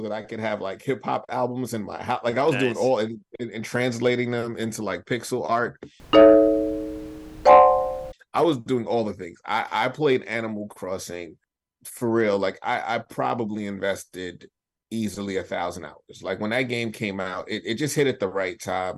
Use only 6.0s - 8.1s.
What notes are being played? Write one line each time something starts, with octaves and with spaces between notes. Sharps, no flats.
D#4 A4 C#5 E5
C5 D5 F#5 G#5 A5 C6